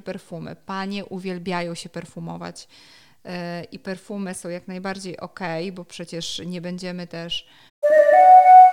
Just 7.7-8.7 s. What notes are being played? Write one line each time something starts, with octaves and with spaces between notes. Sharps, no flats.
D5
D#5
D5
F#5
F#5